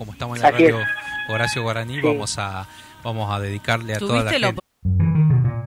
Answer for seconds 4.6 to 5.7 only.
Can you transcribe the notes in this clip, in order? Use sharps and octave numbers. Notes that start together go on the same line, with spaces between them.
F#2
E3
D#3
B2
A#2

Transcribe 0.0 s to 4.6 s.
Como estamos en la radio Horacio Guaraní, Sí. vamos a vamos a dedicarle a toda la ¿Tuviste la, gente.